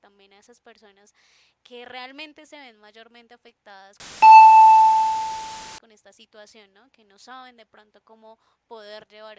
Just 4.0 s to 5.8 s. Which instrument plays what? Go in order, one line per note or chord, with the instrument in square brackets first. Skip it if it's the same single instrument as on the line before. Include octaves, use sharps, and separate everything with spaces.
[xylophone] A5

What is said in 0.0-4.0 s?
también a esas personas que realmente se ven mayormente afectadas